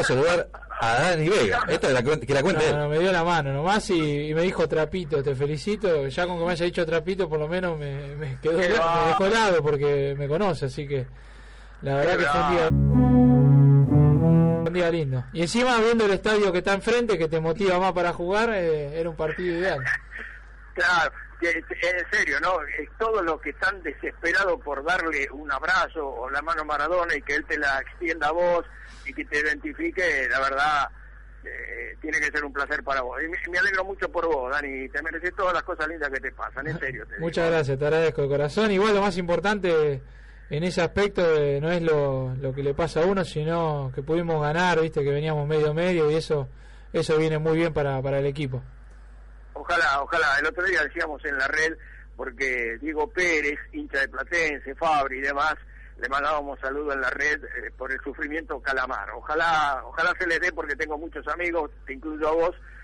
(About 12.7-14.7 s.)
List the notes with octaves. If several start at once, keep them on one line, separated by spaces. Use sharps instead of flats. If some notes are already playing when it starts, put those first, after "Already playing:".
Already playing: C#2 C#3
B3
C#3
E2 B2 D3
E3